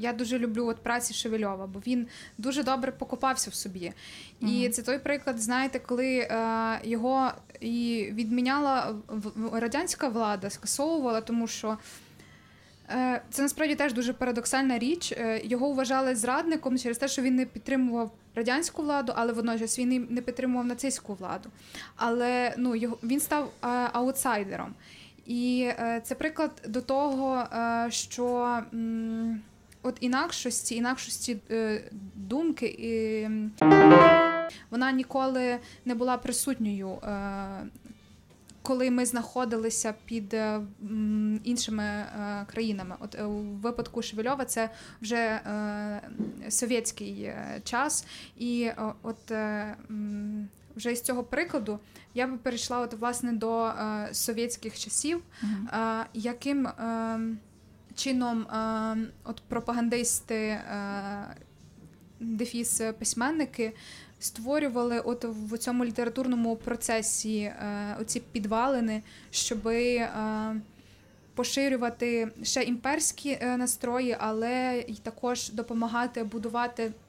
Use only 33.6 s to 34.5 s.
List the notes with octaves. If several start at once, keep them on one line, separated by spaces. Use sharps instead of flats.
D#3
G4
D#3
F3
E4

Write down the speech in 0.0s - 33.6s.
Я дуже люблю от праці Шевельова, бо він дуже добре покопався в собі. І mm це той приклад, знаєте, коли е, його і відміняла радянська влада, скасовувала, тому що. Е, це насправді теж дуже парадоксальна річ. Е, його вважали зрадником через те, що він не підтримував радянську владу, але водночас він не підтримував нацистську владу. Але ну, його, він став аутсайдером. І е, це приклад до того, е, що от інакшості, інакшості е, думки,